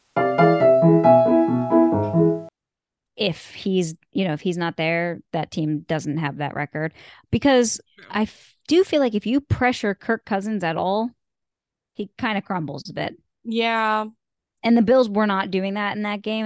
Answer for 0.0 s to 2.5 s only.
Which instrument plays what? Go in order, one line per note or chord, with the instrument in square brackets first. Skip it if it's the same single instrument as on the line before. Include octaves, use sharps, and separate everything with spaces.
[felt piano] C3 [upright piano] D5 F5
[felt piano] E3 G#3 [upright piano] D5 F5
[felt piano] C3 [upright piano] E5
[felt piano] E3 G#3
[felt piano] B2 [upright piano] E5 G#5
[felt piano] B3 E4
B2
B3 E4
G#2
E3 G#3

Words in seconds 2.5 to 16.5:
if he's, you know, if he's not there, that team doesn't have that record because I f- do feel like if you pressure Kirk Cousins at all, he kind of crumbles a bit. Yeah. And the Bills were not doing that in that game.